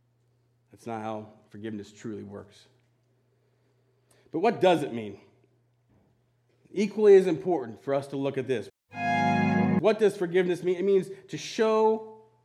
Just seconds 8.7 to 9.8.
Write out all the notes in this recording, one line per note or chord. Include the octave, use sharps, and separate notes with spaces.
G#2 D#3 F#3 B3 F5 G#5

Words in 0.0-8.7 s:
That's not how forgiveness truly works. But what does it mean? Equally as important for us to look at this.